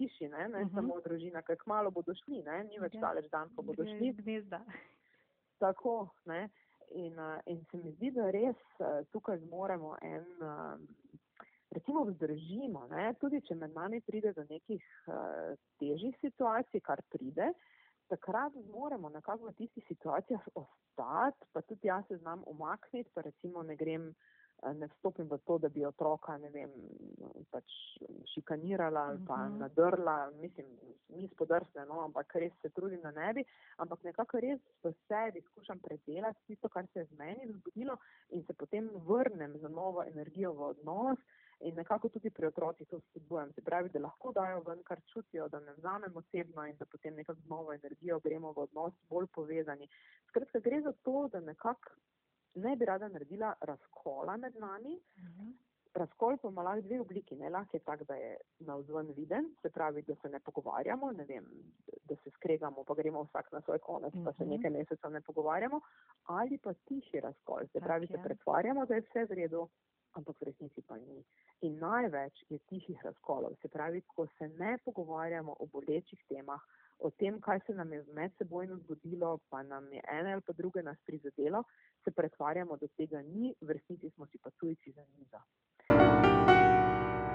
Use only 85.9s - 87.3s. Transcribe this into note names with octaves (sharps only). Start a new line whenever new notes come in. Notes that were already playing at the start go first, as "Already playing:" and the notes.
Already playing: B1 A2 F#3 A#3 C#4 D4 D5
F#4 F#5
G4 G5
F#4 F#5